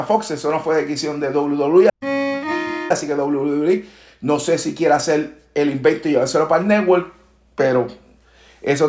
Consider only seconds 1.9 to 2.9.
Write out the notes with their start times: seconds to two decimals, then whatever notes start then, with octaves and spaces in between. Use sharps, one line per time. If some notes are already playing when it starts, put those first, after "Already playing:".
2.04 C#4
2.46 D#4 F4